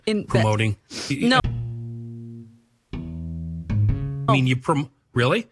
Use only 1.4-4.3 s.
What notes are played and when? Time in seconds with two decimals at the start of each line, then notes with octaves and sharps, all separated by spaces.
1.44 A#2
2.93 E2
3.70 G#2
3.89 C#3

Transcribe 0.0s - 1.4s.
In bed. promoting. Y- No.